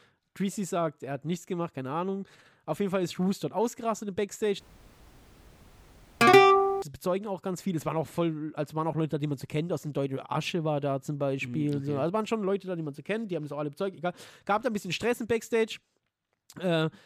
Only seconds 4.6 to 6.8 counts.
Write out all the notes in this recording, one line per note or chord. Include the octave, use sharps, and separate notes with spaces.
A#3
F#4
G4